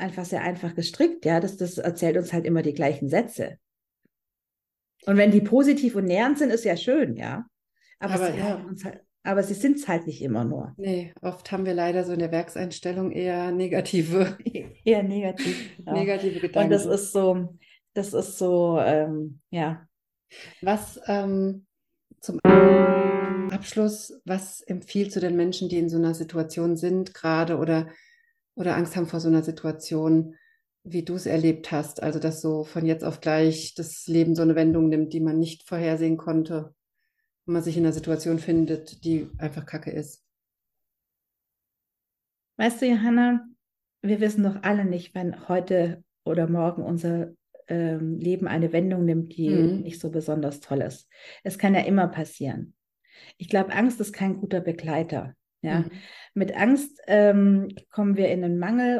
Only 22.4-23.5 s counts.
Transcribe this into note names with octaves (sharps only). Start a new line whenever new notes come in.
F#3 G3